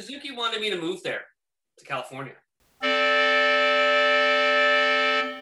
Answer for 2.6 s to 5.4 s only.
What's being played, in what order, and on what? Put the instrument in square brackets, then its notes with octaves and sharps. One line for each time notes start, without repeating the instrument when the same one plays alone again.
[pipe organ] C4 A4 D5